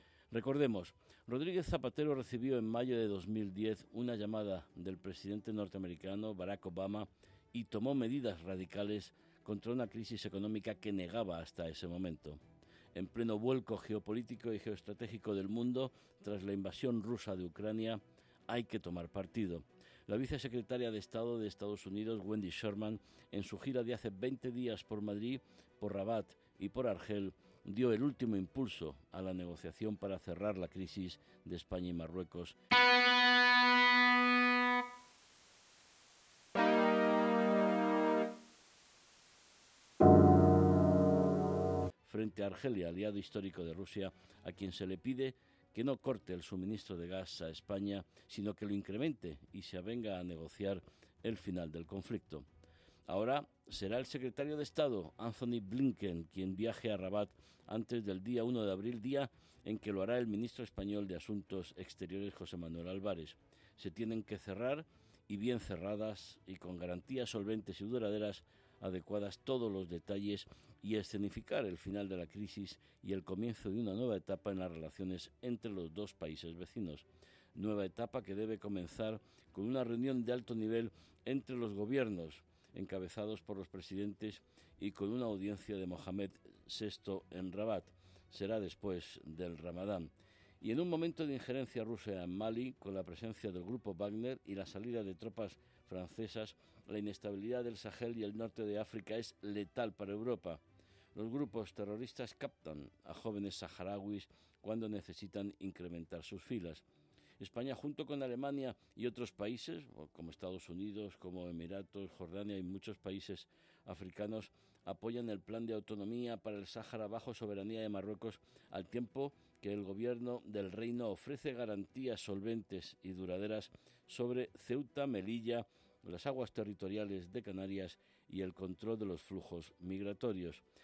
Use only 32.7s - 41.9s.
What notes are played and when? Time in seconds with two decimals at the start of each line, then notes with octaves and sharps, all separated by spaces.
32.72 B3 B4
36.55 G3 A#3 D#4
40.00 F#2 D3 F#3 G#3 F4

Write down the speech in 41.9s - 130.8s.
frente a Argelia, aliado histórico de Rusia, a quien se le pide que no corte el suministro de gas a España, sino que lo incremente y se avenga a negociar el final del conflicto. Ahora será el secretario de Estado, Anthony Blinken, quien viaje a Rabat antes del día 1 de abril, día en que lo hará el ministro español de Asuntos Exteriores, José Manuel Álvarez. Se tienen que cerrar y bien cerradas y con garantías solventes y duraderas adecuadas todos los detalles y escenificar el final de la crisis y el comienzo de una nueva etapa en las relaciones entre los dos países vecinos nueva etapa que debe comenzar con una reunión de alto nivel entre los gobiernos encabezados por los presidentes y con una audiencia de Mohamed VI en Rabat. Será después del Ramadán. Y en un momento de injerencia rusa en Mali, con la presencia del grupo Wagner y la salida de tropas francesas, la inestabilidad del Sahel y el norte de África es letal para Europa. Los grupos terroristas captan a jóvenes saharauis cuando necesitan incrementar sus filas. España, junto con Alemania y otros países, como Estados Unidos, como Emiratos, Jordania y muchos países africanos, apoyan el plan de autonomía para el Sáhara bajo soberanía de Marruecos, al tiempo que el gobierno del reino ofrece garantías solventes y duraderas sobre Ceuta, Melilla, las aguas territoriales de Canarias y el control de los flujos migratorios.